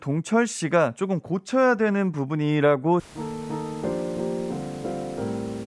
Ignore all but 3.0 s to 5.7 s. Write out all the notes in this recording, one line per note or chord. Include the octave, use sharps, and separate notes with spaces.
D#3 A#3 D#4 A4
D#3 A#3 D#4 A4
F3 A#3 D4 G4 C5
F3 A#3 D4 G4 C5
D3 G3 C4 F4 C5
D3 G3 C4 F4 C5
A2 G3 C4 G4 A#4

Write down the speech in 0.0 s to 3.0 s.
동철 씨가 조금 고쳐야 되는 부분이라고